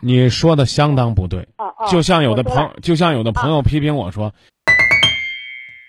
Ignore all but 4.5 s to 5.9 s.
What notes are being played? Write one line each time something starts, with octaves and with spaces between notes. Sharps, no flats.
B6
C7
C#7
G7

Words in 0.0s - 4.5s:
你说的相当不对。哦哦。就像有的朋，就像有的朋友批评我说，